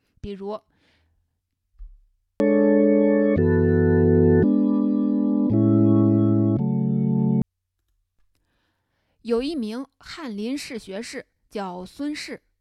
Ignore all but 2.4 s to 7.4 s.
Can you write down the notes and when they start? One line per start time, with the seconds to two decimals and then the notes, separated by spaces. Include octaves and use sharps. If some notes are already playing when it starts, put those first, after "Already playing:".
Already playing: G#3 D4 A4 C#5
3.36 F#2 E3 B3 F#4 A4
4.42 G#3 B3 D4
5.50 A2 G#3 C#4 E4
6.56 C#3 F#3 A3